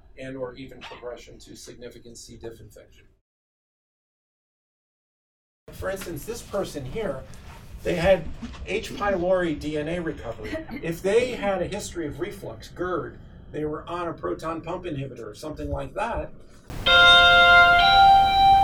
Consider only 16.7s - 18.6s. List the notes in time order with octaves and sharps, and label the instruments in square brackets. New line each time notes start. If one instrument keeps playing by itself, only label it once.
[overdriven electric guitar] C5 [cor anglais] F5
[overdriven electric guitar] G5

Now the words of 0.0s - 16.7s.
and or even progression to significant C. diff infection. For instance, this person here, they had H. pylori DNA recovery. If they had a history of reflux, GERD, they were on a proton pump inhibitor or something like that,